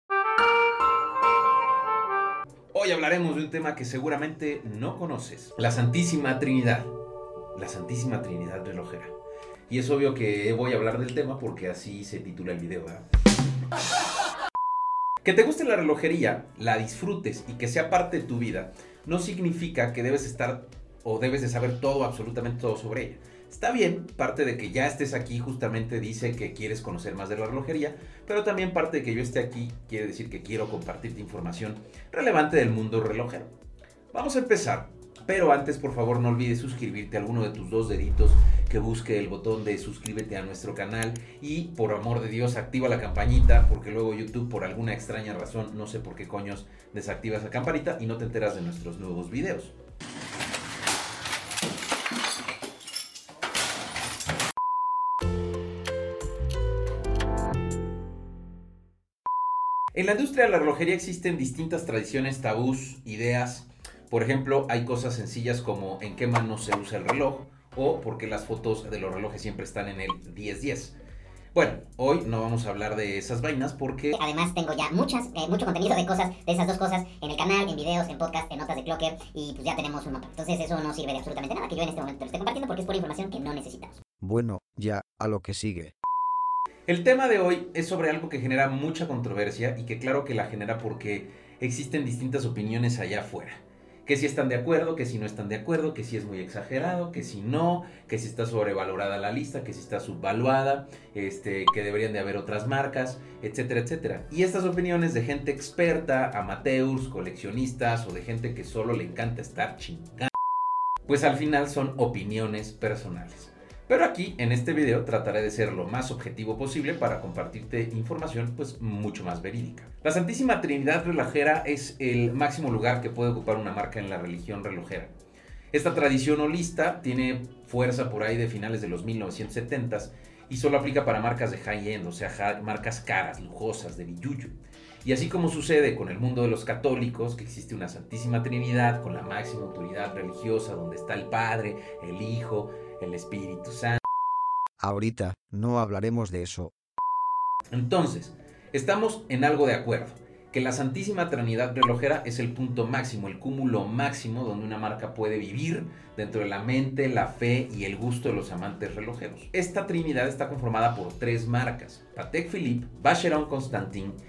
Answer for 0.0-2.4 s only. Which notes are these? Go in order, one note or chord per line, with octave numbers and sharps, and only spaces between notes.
G4
A4
A#4 D6 F6
C6 E6
C5
A#4 C6 E6
C5
A#4
C5
A4
G4